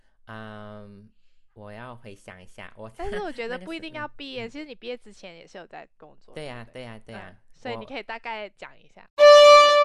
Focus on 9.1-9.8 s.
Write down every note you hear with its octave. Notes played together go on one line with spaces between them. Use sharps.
D5